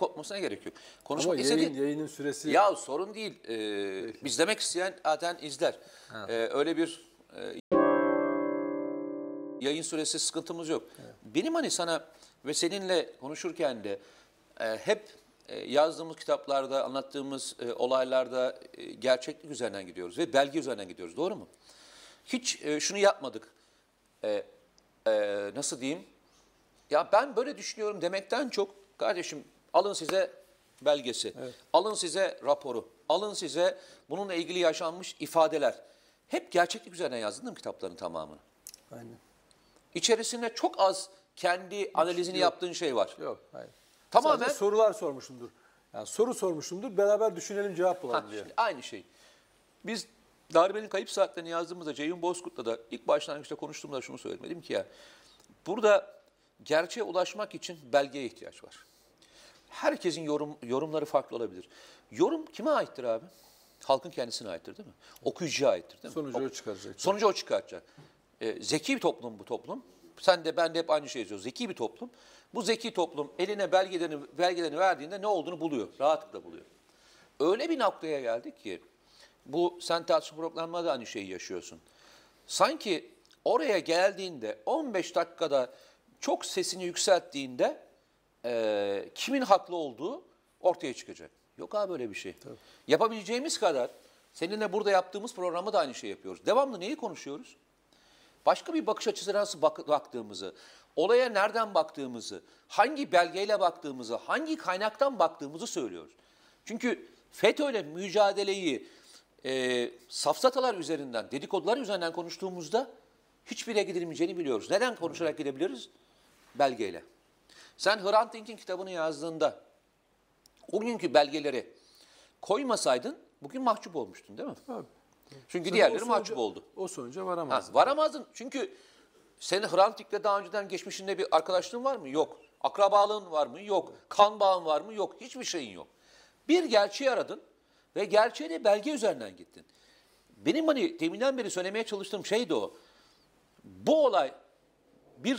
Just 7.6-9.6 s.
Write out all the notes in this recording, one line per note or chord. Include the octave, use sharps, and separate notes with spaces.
D4 E4 G4 C5 C#5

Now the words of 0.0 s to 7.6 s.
kopmasına gerek yok. Konuşmak Ama yayın, yayının süresi Ya sorun değil. Ee, izlemek isteyen zaten izler. Ee, öyle bir e,